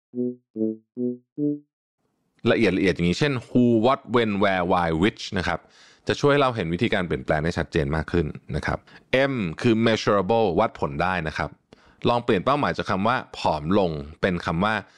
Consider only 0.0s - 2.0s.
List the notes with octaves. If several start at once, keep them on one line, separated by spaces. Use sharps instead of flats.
B2
A2
B2
D3